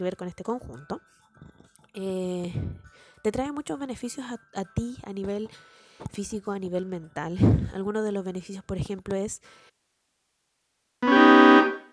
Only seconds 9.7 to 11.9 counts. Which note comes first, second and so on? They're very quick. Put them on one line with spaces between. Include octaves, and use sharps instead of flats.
B3 C#4 G4 D#4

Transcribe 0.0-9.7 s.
que ver con este conjunto, eh, te trae muchos beneficios a, ti a nivel físico, a nivel mental. Algunos de los beneficios, por ejemplo, es